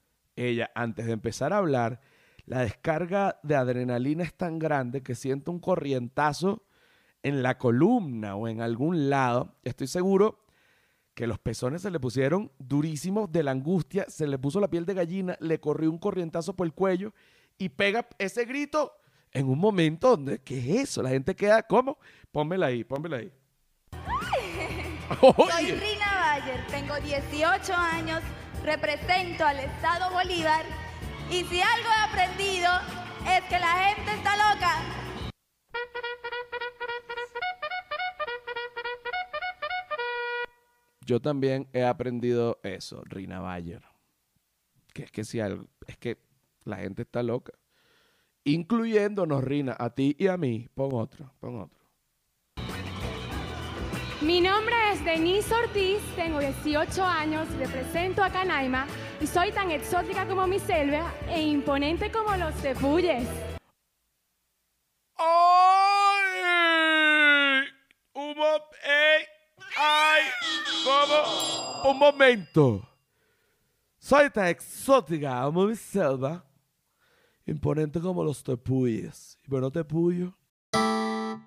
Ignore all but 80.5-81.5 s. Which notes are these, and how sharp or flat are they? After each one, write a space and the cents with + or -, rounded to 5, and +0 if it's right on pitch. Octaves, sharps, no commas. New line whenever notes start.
A3 +0 E4 +0 G4 +0